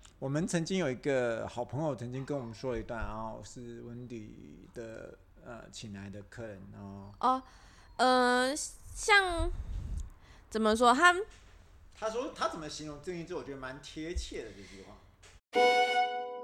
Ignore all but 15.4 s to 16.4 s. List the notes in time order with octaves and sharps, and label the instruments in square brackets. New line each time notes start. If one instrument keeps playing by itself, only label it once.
[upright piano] G#4 B4 [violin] F#5